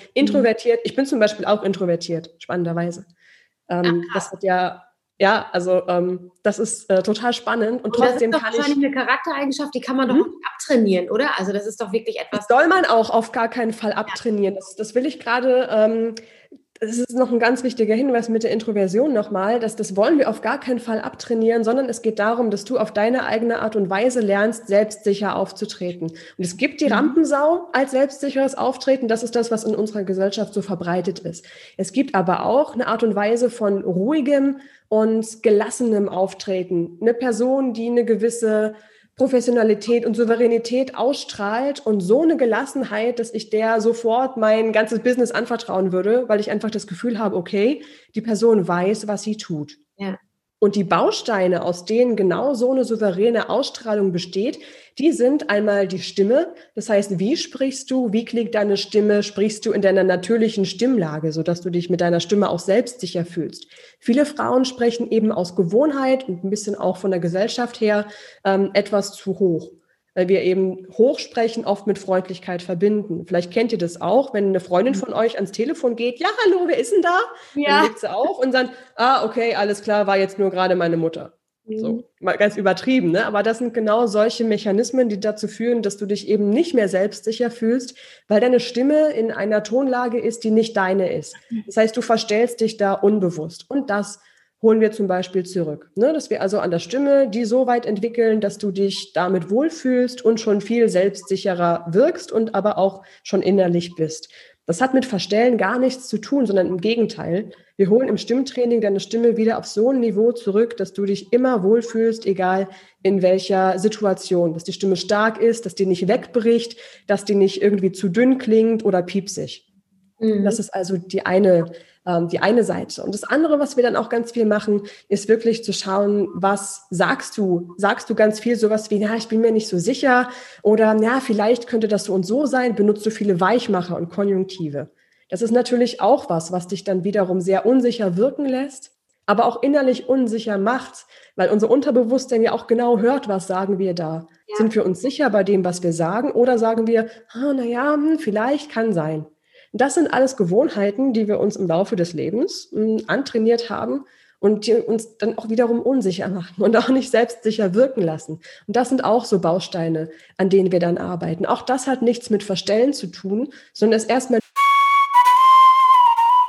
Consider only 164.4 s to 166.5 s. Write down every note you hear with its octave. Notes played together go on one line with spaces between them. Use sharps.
C#6
B5
B5
C6
B5
A#5
A#5
B5